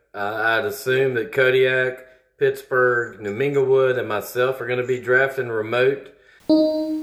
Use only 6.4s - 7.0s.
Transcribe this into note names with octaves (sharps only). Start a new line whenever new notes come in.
D#4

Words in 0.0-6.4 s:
Uh, I'd assume that Kodiak, Pittsburgh, New Minglewood, and myself are gonna be drafting remote.